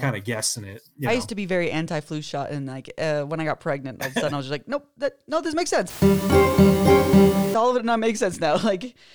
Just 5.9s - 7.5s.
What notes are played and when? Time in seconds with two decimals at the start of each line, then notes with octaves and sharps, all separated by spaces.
6.02 G3
6.30 C#4 G4 C5
6.58 G3
6.85 C#4 G4 C5
7.13 G3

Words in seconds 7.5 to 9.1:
All of it now makes sense now. Like